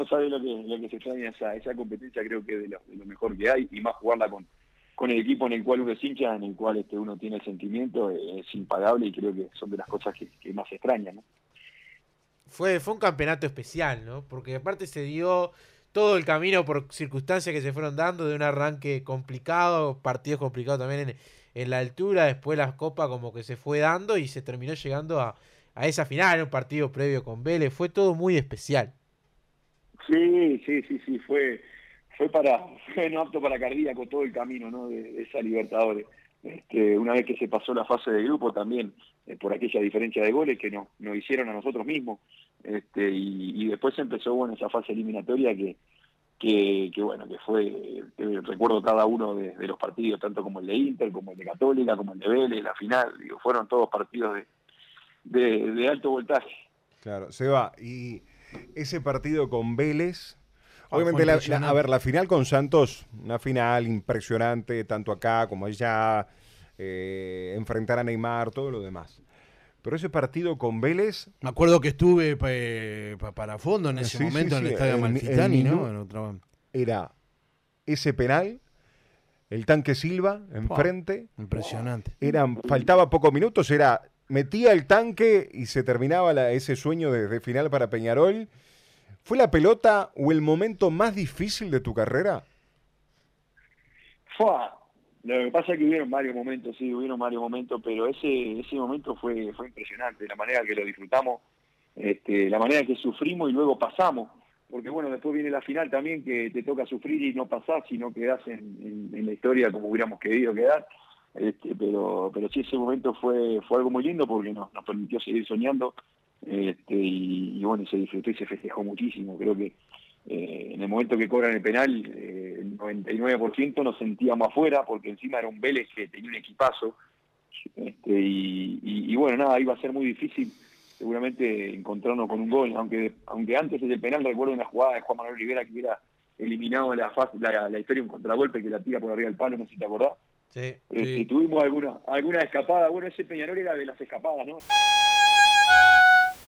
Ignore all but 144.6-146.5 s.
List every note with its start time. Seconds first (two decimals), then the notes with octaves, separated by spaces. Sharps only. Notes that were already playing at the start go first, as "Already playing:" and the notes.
144.71 G#5
145.69 F#5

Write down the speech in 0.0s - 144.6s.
No sabes lo que, lo que se extraña esa, esa competencia. Creo que es de lo, de lo mejor que hay. Y más jugarla con con el equipo en el cual uno es hincha, en el cual este, uno tiene el sentimiento, eh, es impagable y creo que son de las cosas que, más extrañan. ¿no? Fue, fue un campeonato especial, ¿no? Porque aparte se dio todo el camino por circunstancias que se fueron dando, de un arranque complicado, partidos complicados también en, en la altura, después la copa como que se fue dando y se terminó llegando a, a esa final, un partido previo con Vélez, fue todo muy especial. Sí, sí, sí, sí, fue, fue para, fue no apto para cardíaco todo el camino, ¿no? De, esa Libertadores. Este, una vez que se pasó la fase de grupo también, eh, por aquella diferencia de goles que nos, nos hicieron a nosotros mismos, este, y, después empezó, bueno, esa fase eliminatoria que, que, que bueno, que fue, eh, recuerdo cada uno de, los partidos, tanto como el de Inter, como el de Católica, como el de Vélez, la final, digo, fueron todos partidos de, de, alto voltaje. Claro, se va. Y ese partido con Vélez, obviamente, la, a ver, la final con Santos, una final impresionante, tanto acá como allá, eh, enfrentar a Neymar, todo lo demás. Pero ese partido con Vélez. Me acuerdo que estuve para fondo en ese momento en el estadio Malfitani, ¿no? Era ese penal, el tanque Silva enfrente. impresionante. Eran, faltaba pocos minutos, era metía el tanque y se terminaba ese sueño de, final para Peñarol. ¿Fue la pelota o el momento más difícil de tu carrera? Fue. Lo que pasa es que hubieron varios momentos, sí, hubieron varios momentos, pero ese ese momento fue fue impresionante, la manera que lo disfrutamos, este, la manera que sufrimos y luego pasamos, porque bueno, después viene la final también que te toca sufrir y no pasar, sino quedás en, en la historia como hubiéramos querido quedar. Este, pero pero sí ese momento fue fue algo muy lindo porque nos, nos permitió seguir soñando este, y, bueno se disfrutó y se festejó muchísimo. Creo que eh, en el momento que cobran el penal eh, el 99% nos sentíamos afuera porque encima era un Vélez que tenía un equipazo. Este, y, bueno nada iba a ser muy difícil seguramente encontrarnos con un gol aunque aunque antes del penal recuerdo una jugada de Juan Manuel Rivera que hubiera eliminado la, la, la historia un contragolpe que la tira por arriba del palo no sé si te acordás este, tuvimos alguna, alguna escapada, bueno, ese Peñarol era de las escapadas, ¿no?